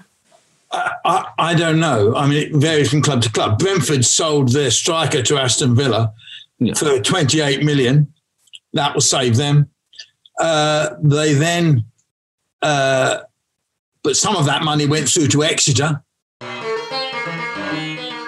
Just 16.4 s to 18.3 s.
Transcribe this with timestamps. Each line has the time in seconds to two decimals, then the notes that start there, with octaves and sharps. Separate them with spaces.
16.41 A#2
16.61 A3
16.76 A#4
16.91 C4
17.12 A#3
17.26 E3
17.38 A#3
17.55 F#2
17.70 D#3
17.97 B3
18.10 A#3